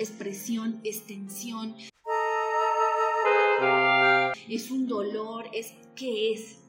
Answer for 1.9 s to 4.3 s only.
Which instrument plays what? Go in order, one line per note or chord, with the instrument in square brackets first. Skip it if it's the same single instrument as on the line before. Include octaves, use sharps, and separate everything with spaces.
[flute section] A4 D#5 A#5
[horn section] G#4 B4 C5
C3 G4 F5
[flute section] G5 F6